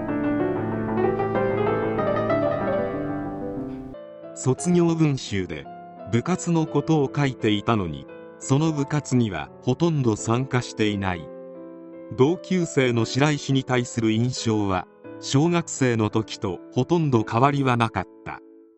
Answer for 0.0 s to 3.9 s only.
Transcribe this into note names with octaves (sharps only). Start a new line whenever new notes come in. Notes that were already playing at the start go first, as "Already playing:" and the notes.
Already playing: A2 F3 D#4 E4
A3 D4
A2 D4
F3 F#4
A2
A3
A2
F#4
E3 G4
A2 G4
G3 C5
A2
G#4
E3 A4
A2
G3 D#5
D5
A2 D#5
D3 E5
G2 D5
D#5
G3
C#5
D5
B3
D3
G2
G3
B3
C3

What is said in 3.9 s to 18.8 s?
卒業文集で部活のことを書いていたのにその部活にはほとんど参加していない。同級生の白石に対する印象は小学生の時とほとんど変わりはなかった。